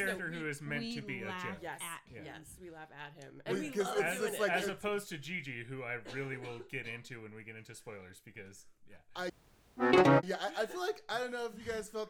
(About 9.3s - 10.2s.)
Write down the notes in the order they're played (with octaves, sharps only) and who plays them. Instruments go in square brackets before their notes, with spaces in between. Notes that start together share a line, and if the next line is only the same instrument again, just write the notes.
[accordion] B2 B3 C4
[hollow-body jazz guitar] F#3 F#4 [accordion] C4 D4 G#4
[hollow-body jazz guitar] C#3 [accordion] E3 C#4 D#4